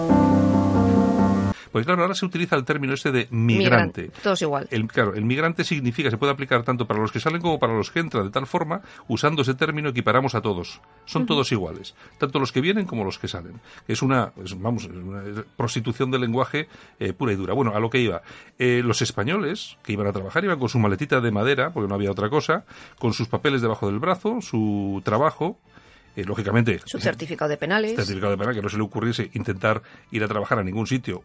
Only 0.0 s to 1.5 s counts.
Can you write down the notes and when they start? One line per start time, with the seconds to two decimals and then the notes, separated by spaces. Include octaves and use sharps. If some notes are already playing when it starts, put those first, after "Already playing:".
Already playing: E3
0.09 G2 C4 D4
0.31 G2
0.53 G2
0.75 G2 A#3 C4
0.97 G2
1.19 G2